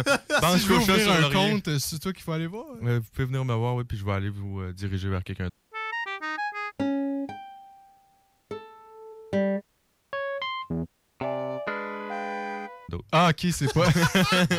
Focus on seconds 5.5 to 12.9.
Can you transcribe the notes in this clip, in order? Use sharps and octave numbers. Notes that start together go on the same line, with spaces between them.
A4
A#5
G4
D#4
G#5
G#4
C#4
G5
A4
G3
C#5
C6
E2
C3 D5 E5 G#5
G#3 D4 B4 F6
F5 G5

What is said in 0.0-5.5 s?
Banque si Scotia sur un Laurier. compte, c'est toi qu'il faut aller voir. Vous pouvez venir me voir, oui, puis je vais aller vous euh, diriger vers quelqu'un